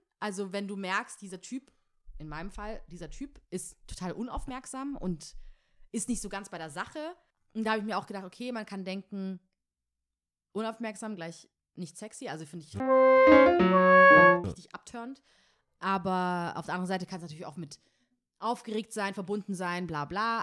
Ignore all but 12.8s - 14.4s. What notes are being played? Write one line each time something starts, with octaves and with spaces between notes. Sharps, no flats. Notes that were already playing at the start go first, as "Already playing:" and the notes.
Already playing: C4
C5
D#4
C#4
F4
F#3
C#5
D#3
F3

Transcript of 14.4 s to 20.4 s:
richtig abturnt. Aber auf der anderen Seite kann es natürlich auch mit aufgeregt sein, verbunden sein, bla bla.